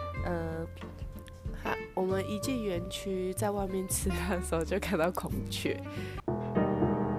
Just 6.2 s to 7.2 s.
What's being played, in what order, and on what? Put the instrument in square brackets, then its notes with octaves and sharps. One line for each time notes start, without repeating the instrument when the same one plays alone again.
[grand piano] E1
D#2 D#3 G3 D#4
E1